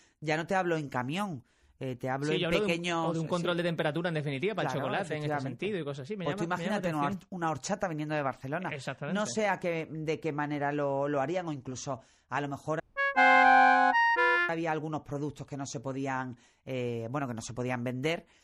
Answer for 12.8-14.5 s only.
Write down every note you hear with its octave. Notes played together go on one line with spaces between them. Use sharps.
C#5
C4 C5 F#5 G#5
G5
A#5
F4 B4